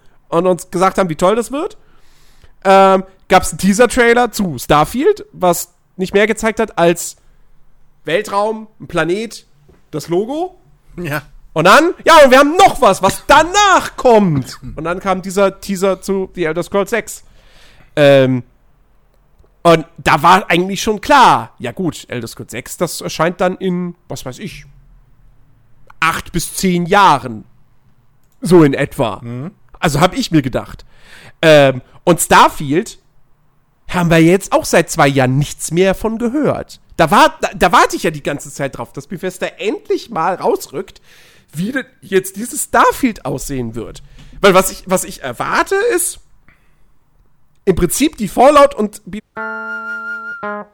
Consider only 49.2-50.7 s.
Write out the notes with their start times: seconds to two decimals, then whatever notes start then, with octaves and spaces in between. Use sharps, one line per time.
49.37 A3 F6
50.43 G#3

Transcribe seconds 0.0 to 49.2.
und uns gesagt haben, wie toll das wird, ähm, gab es einen Teaser-Trailer zu Starfield, was nicht mehr gezeigt hat als Weltraum, ein Planet, das Logo. Ja. Und dann, ja, und wir haben noch was, was danach kommt. Und dann kam dieser Teaser zu The Elder Scrolls 6. Ähm, und da war eigentlich schon klar, ja gut, Elder Scrolls 6, das erscheint dann in, was weiß ich, acht bis zehn Jahren. So in etwa. Mhm. Also habe ich mir gedacht. Ähm, und Starfield haben wir jetzt auch seit zwei Jahren nichts mehr von gehört. Da, war, da, da warte ich ja die ganze Zeit drauf, dass Bethesda endlich mal rausrückt, wie denn jetzt dieses Starfield aussehen wird. Weil was ich, was ich erwarte ist, im Prinzip die Fallout und,